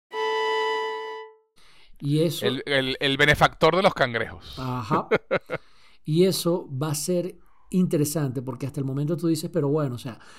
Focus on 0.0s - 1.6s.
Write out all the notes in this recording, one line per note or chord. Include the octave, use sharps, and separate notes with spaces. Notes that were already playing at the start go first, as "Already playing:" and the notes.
A4 B5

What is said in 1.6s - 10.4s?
Y eso el, el- el benefactor de los cangrejos. Ajá. Y eso va a ser interesante porque hasta el momento tú dices, pero bueno, o sea,